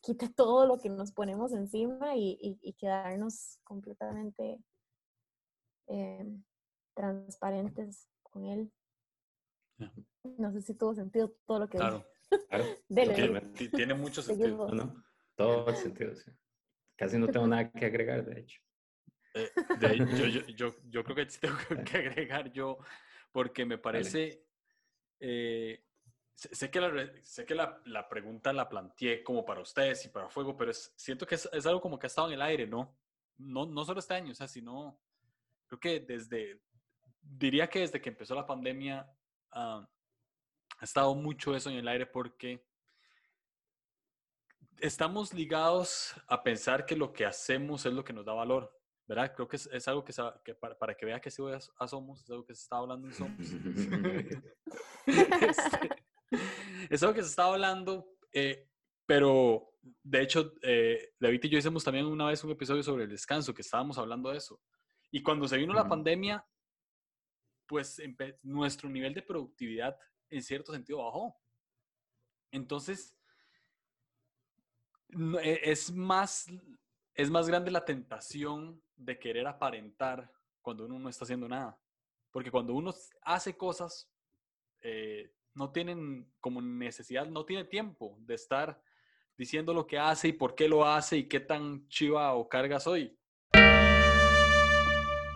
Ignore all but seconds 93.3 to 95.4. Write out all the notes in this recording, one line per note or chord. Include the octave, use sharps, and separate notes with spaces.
D2 G#3 G4 A#4 D5